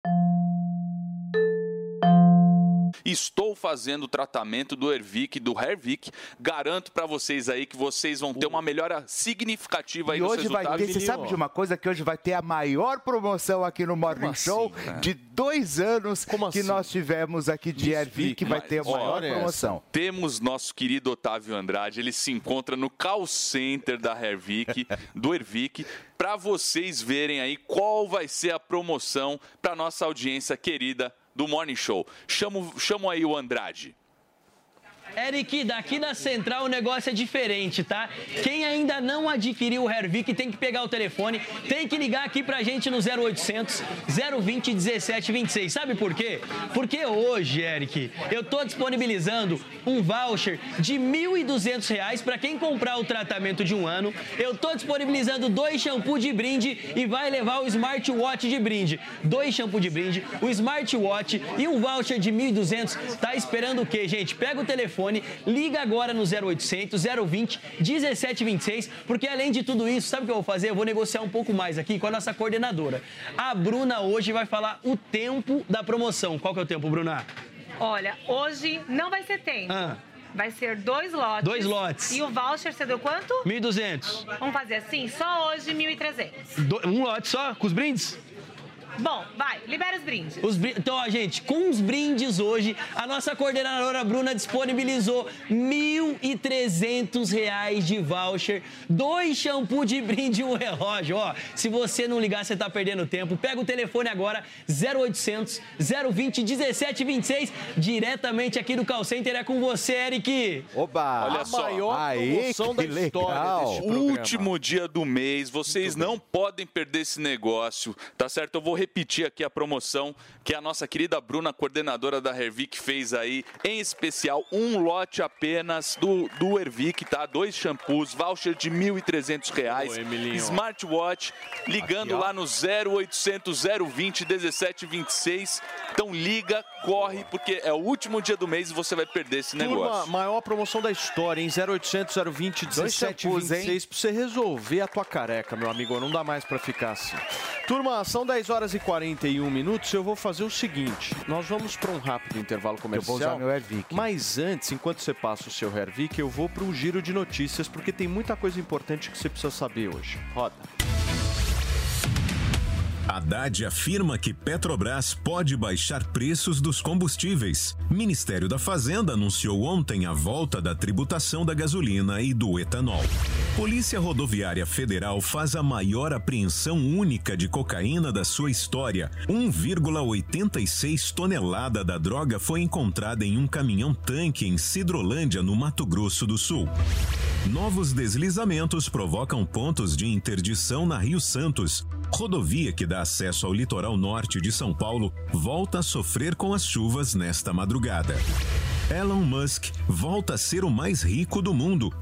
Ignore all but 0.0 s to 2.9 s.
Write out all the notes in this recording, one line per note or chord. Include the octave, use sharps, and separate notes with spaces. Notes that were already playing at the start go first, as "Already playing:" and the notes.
F3
A4
F3